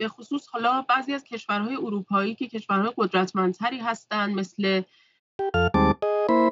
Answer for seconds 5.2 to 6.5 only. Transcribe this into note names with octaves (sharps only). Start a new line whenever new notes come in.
G4
F2 A4 F5 F6
D#2 G3 G#3 C4 A5 D6
G#4 D#5
A#3 E4 C5 B5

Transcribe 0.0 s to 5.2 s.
به خصوص حالا بعضی از کشورهای اروپایی که کشورهای قدرتمندتری هستند مثل